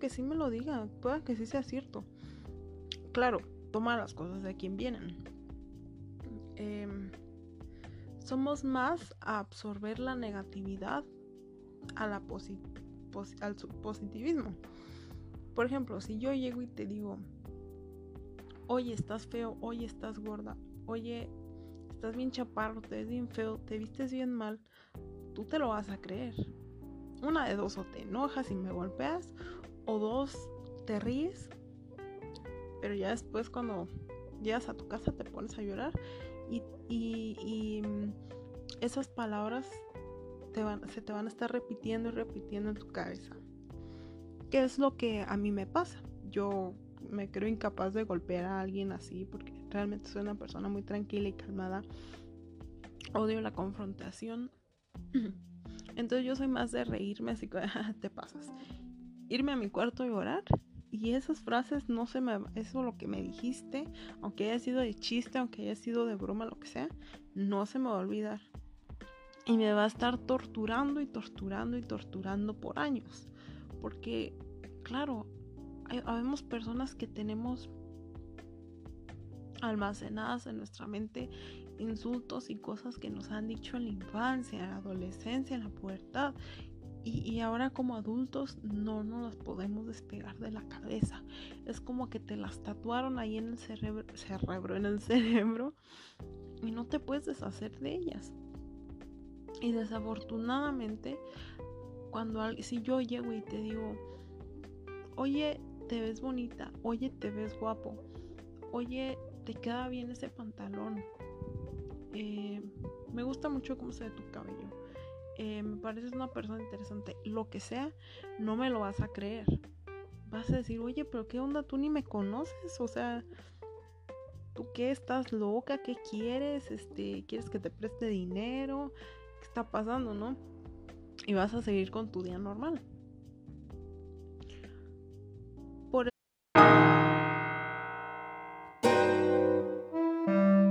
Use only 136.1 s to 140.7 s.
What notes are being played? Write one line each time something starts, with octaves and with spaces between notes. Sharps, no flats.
A#1 D#3 D#4 G#5 D#6
G2 D#4 F#4 B4 C5 G5
E4
G3